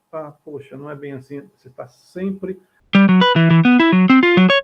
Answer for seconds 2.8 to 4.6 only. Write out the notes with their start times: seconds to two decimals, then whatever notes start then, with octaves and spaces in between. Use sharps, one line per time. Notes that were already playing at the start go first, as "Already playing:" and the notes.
2.95 G3
3.09 F#3
3.21 B4
3.36 E3
3.50 E3
3.65 B3
3.80 E4
3.92 F#3
4.10 C4
4.23 F4
4.37 F#3
4.50 C#5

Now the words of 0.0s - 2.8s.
ah, poxa, não é bem assim, você está sempre